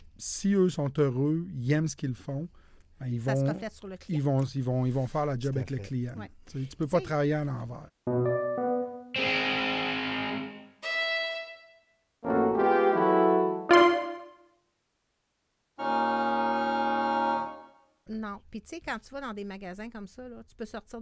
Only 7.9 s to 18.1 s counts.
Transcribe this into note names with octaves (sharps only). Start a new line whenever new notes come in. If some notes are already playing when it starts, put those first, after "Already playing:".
B2
D5
B3
G#3 C4
E5
A1 F2 A#3 C#4 F#4 A4
G#3 B3 F4 G4
E3 F#3 G#3 E4 F#4 A4
D#4 F4 D5 C6
D#2 A#2 C#4 D#4 C#6 F6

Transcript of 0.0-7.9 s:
si eux sont heureux, ils aiment ce qu'ils font, ben, ils, Ça se vont, reflète sur le client. ils, vont, ils, vont, ils vont faire la job avec le client. Ouais. Tu sais, tu peux pas travailler à l'envers.